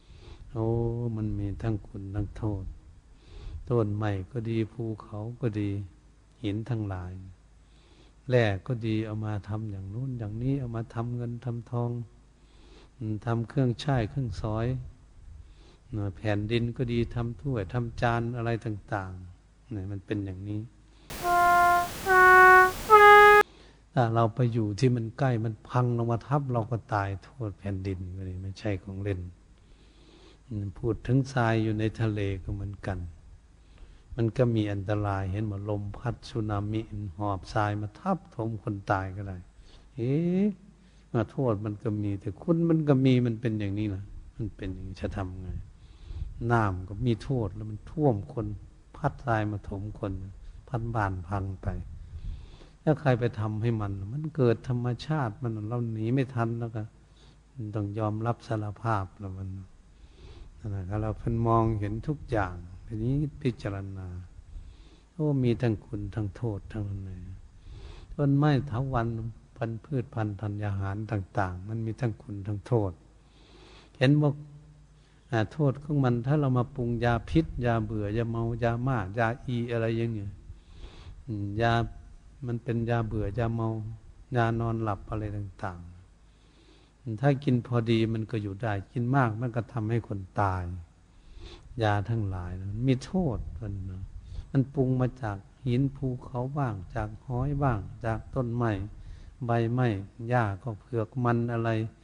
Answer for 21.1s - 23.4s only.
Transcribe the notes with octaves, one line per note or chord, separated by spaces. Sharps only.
F4
F#4
G#4